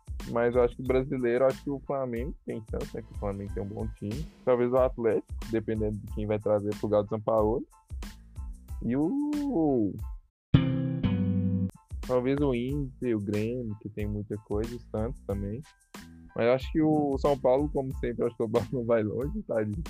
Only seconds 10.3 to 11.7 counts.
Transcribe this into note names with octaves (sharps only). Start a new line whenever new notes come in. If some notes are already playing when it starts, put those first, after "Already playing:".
C3 E3 C4
G2 F#3 B3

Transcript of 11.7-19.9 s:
Talvez o Inter, o Grêmio, que tem muita coisa, o Santos também. Mas acho que o São Paulo, como sempre, acho que o Paulo não vai longe, tá?